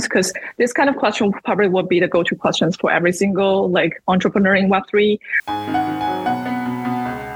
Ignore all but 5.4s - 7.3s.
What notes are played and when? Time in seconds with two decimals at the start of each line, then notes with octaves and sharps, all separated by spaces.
5.48 G#2 G#5
5.67 D#3
5.74 F#5
5.87 D#3
6.01 G#5
6.08 F#3
6.26 B2 F#5
6.46 B3
6.66 B2
6.85 B2
7.05 C#2